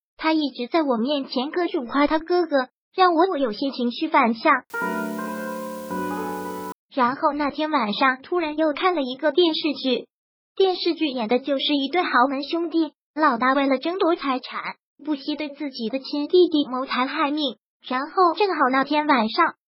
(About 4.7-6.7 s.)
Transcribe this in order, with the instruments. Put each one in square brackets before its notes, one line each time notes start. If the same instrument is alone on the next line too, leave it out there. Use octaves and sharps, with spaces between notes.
[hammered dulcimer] A#4
[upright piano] F#3 A3 D4 [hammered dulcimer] B4
[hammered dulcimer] C5
B4
C5
[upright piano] F#3 B3 D4 [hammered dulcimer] B4
[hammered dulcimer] G#4
A4
B4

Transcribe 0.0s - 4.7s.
他一直在我面前各种夸他哥哥，让我我有些情绪反向。